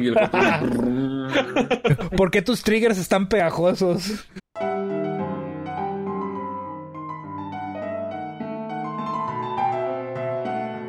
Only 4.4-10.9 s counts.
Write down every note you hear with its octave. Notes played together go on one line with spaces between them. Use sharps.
E5
G3 F#5
D#3 E5
F#5
F#2 C5
D#3
F#5
G3 G5
F#2 C6
B5
C4 B5
D#3
D#3 C6
B5
G2
A5
G2 F#5
D#5
A3 E5
D#3 F#5
A3
D#3 F#5
C6
A3 A5
C6
B5
B2 B5
A5
B2 G5
E5
C4
B2 E5
A3 F#5
B2